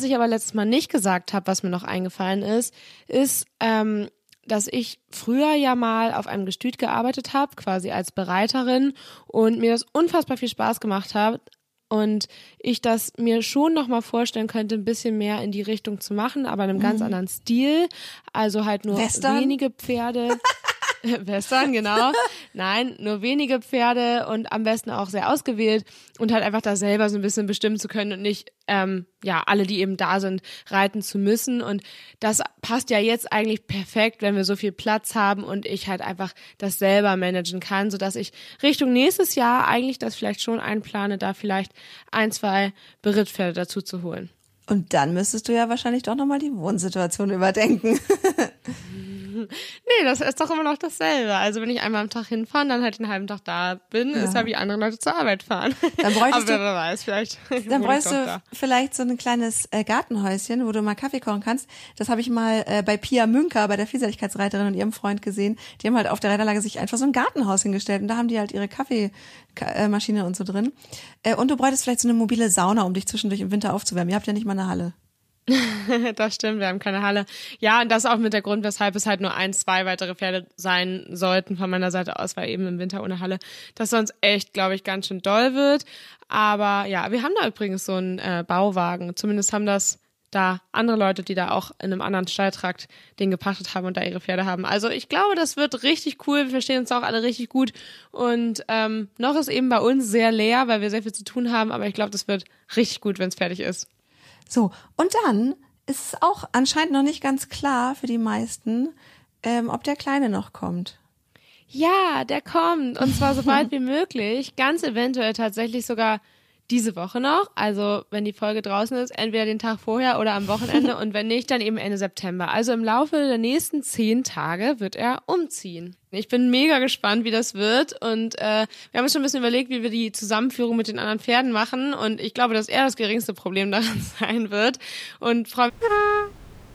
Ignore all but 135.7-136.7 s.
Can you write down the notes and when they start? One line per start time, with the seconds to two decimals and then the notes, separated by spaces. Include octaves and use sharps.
135.82 A#4
135.89 G#4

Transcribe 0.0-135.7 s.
ich aber letztes Mal nicht gesagt habe, was mir noch eingefallen ist, ist, ähm, dass ich früher ja mal auf einem Gestüt gearbeitet habe, quasi als Bereiterin und mir das unfassbar viel Spaß gemacht hat und ich das mir schon noch mal vorstellen könnte, ein bisschen mehr in die Richtung zu machen, aber in einem mhm. ganz anderen Stil, also halt nur Western? wenige Pferde. Western, genau. Nein, nur wenige Pferde und am besten auch sehr ausgewählt und halt einfach da selber so ein bisschen bestimmen zu können und nicht, ähm, ja, alle, die eben da sind, reiten zu müssen. Und das passt ja jetzt eigentlich perfekt, wenn wir so viel Platz haben und ich halt einfach das selber managen kann, so dass ich Richtung nächstes Jahr eigentlich das vielleicht schon einplane, da vielleicht ein, zwei Berittpferde dazu zu holen. Und dann müsstest du ja wahrscheinlich doch nochmal die Wohnsituation überdenken. Nee, das ist doch immer noch dasselbe. Also wenn ich einmal am Tag hinfahre, dann halt den halben Tag da bin, ja. ist ja wie andere Leute zur Arbeit fahren. Dann bräuchtest Aber du, wer weiß, vielleicht. Dann bräuchst du da. vielleicht so ein kleines äh, Gartenhäuschen, wo du mal Kaffee kochen kannst. Das habe ich mal äh, bei Pia Münker, bei der Vielseitigkeitsreiterin und ihrem Freund gesehen. Die haben halt auf der Reiterlage sich einfach so ein Gartenhaus hingestellt und da haben die halt ihre Kaffeemaschine und so drin. Äh, und du bräuchtest vielleicht so eine mobile Sauna, um dich zwischendurch im Winter aufzuwärmen. Ihr habt ja nicht mal eine Halle. das stimmt, wir haben keine Halle. Ja, und das auch mit der Grund, weshalb es halt nur ein, zwei weitere Pferde sein sollten von meiner Seite aus, weil eben im Winter ohne Halle das sonst echt, glaube ich, ganz schön doll wird. Aber ja, wir haben da übrigens so einen äh, Bauwagen. Zumindest haben das da andere Leute, die da auch in einem anderen Stalltrakt den gepachtet haben und da ihre Pferde haben. Also ich glaube, das wird richtig cool. Wir verstehen uns auch alle richtig gut. Und ähm, noch ist eben bei uns sehr leer, weil wir sehr viel zu tun haben. Aber ich glaube, das wird richtig gut, wenn es fertig ist. So, und dann ist es auch anscheinend noch nicht ganz klar für die meisten, ähm, ob der Kleine noch kommt. Ja, der kommt. Und zwar so bald wie möglich. Ganz eventuell tatsächlich sogar diese Woche noch. Also wenn die Folge draußen ist, entweder den Tag vorher oder am Wochenende. und wenn nicht, dann eben Ende September. Also im Laufe der nächsten zehn Tage wird er umziehen. Ich bin mega gespannt, wie das wird. Und äh, wir haben uns schon ein bisschen überlegt, wie wir die Zusammenführung mit den anderen Pferden machen. Und ich glaube, dass er das geringste Problem daran sein wird. Und freue